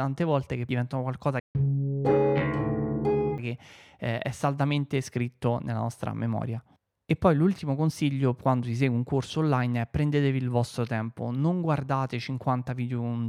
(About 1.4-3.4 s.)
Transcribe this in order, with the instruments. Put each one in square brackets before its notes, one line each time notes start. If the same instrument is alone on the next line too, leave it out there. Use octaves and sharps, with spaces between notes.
[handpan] C#3
[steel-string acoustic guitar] D2 C#4 G#4 [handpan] D#4 B4
[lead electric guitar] D2
[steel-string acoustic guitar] A2
G#4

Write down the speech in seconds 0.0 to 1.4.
tante volte che diventano qualcosa